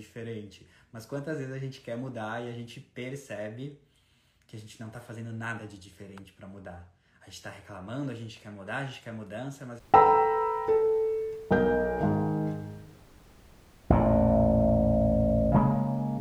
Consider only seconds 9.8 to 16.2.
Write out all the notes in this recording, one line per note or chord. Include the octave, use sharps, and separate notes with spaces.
A4 B4 G5 A#5 B5 E6
A4
B1 A#4 G6
G#2 D#3
A1 E2 A#2
C#3 G#3 A#3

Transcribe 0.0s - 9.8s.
diferente. Mas quantas vezes a gente quer mudar e a gente percebe que a gente não está fazendo nada de diferente para mudar? A gente está reclamando, a gente quer mudar, a gente quer mudança, mas